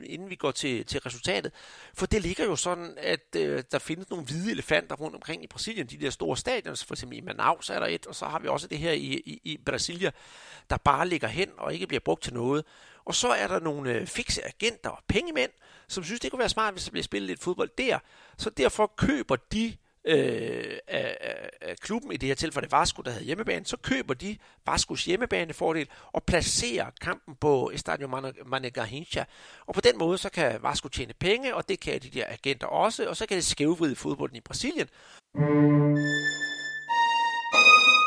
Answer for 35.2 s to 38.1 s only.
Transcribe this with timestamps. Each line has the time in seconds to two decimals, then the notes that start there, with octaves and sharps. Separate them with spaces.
35.38 D3
35.99 A6
36.90 A#5
37.55 D#6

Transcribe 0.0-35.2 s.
inden vi går til, til resultatet. For det ligger jo sådan, at øh, der findes nogle hvide elefanter rundt omkring i Brasilien, de der store stadioner, for eksempel i Manaus er der et, og så har vi også det her i, i, i Brasilia, der bare ligger hen og ikke bliver brugt til noget. Og så er der nogle øh, fikse agenter og pengemænd, som synes, det kunne være smart, hvis der bliver spillet lidt fodbold der. Så derfor køber de øh, af, af, af klubben, i det her tilfælde Vasco, der havde hjemmebane, så køber de Vascos hjemmebanefordel og placerer kampen på Estadio Manegarrincha. Og på den måde, så kan Vasco tjene penge, og det kan de der agenter også, og så kan det skævvride fodbolden i Brasilien